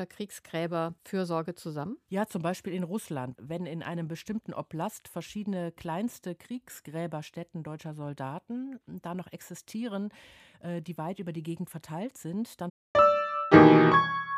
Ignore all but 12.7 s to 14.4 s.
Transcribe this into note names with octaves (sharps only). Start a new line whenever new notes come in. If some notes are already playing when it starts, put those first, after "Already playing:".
D5 E6
B2 D#3 E3 A#3 D#4 G4
C#6 G#6